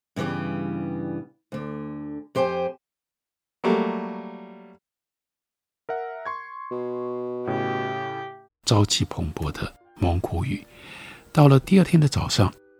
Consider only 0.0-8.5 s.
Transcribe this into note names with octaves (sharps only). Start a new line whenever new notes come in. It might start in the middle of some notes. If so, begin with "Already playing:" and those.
G2 C#3 E3 G3 B3
D2 D3
F2 G4 C5 G5 G#5
F#3 G3 A3 A#3
A#4 E5 F#5
C6 C#6 G#6
B2
A2 C#3 G4